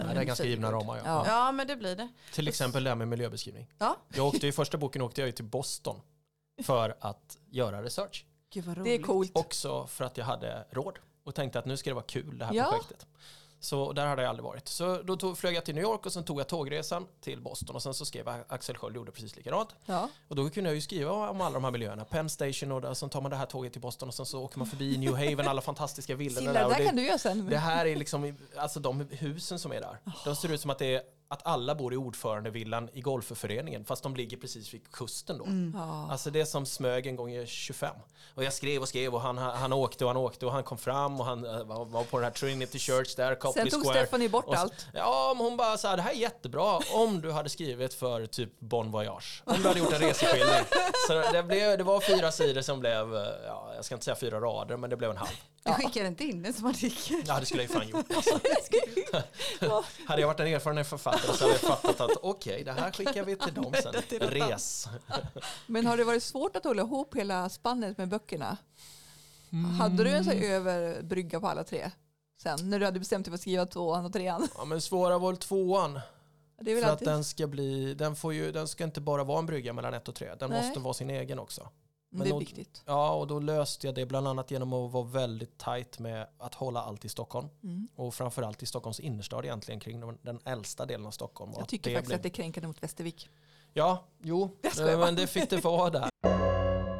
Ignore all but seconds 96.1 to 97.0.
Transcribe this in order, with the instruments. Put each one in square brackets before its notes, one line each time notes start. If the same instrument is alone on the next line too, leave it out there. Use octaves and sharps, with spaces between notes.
[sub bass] A1 [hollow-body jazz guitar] F#2 [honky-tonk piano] C5 C#5 E5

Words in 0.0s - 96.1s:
Nej, det är en ganska givna ramar. Ja. Ja. Ja men det blir det. Till exempel det här med miljöbeskrivning. Ja. Jag åkte i första boken åkte jag ju till Boston för att göra research. Gud vad roligt. Det är coolt. Också för att jag hade råd och tänkte att nu ska det vara kul det här Ja. projektet. Så där hade jag aldrig varit. Så då tog, flög jag till New York och sen tog jag tågresan till Boston och sen så skrev jag, Axel Sköld gjorde precis likadant. Ja. Och då kunde jag ju skriva om alla de här miljöerna. Penn Station och där, sen tar man det här tåget till Boston och sen så åker man förbi New Haven, alla fantastiska villorna där. det Och där det, kan du göra sen. det här är liksom, alltså de husen som är där. De ser ut som att det är att alla bor i ordförandevillan i golfföreningen fast de ligger precis vid kusten då. Ja. Alltså det är som Smögen gånger 25. Och jag skrev och skrev och han, han åkte och han åkte och han kom fram och han eh, var, på den här Trinity Church där, Copley Sen tog Square. Stephanie bort så- allt. Ja, men hon bara så här, det här är jättebra om du hade skrivit för typ Bon Voyage. Om du hade gjort en reseskildring. Så det, blev, det var fyra sidor som blev, eh, ja, jag ska inte säga fyra rader, men det blev en halv. Du skickar inte in den som artikel. Ja, det skulle jag ju fan gjort. Alltså. hade jag varit en erfaren författare Och så har vi fattat att okej, det här skickar vi till dem sen. Res. Men har det varit svårt att hålla ihop hela spannet med böckerna? Hade du en så här över brygga på alla tre? Sen när du hade bestämt dig för att skriva tvåan och trean? Ja, men svåra var väl tvåan. Det är väl För att alltid... den ska bli, den får ju, den ska inte bara vara en brygga mellan ett och tre. Den Nej. måste vara sin egen också. Det är viktigt. Ja, och då löste jag det bland annat genom att vara väldigt tajt med att hålla allt i Stockholm. Mm. Och framförallt i Stockholms innerstad egentligen, kring den- äldsta delen av Stockholm. Jag att tycker det faktiskt blev- att det är kränkande mot Västervik. Ja, jo, Jag eh, men det fick det vara där.